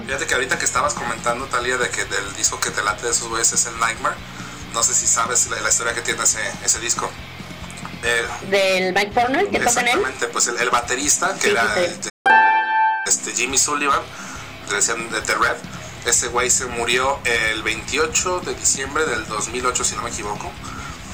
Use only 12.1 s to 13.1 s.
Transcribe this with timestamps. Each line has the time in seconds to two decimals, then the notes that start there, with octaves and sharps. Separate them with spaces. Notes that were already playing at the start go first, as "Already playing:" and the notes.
12.26 G5 A5